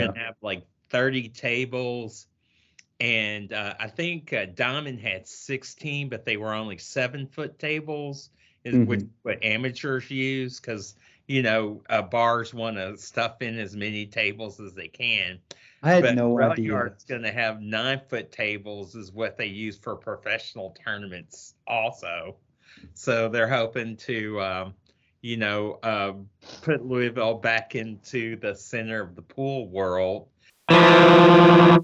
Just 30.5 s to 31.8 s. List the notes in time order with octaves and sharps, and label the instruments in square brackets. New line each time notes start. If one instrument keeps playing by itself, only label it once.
[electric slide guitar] E3 F3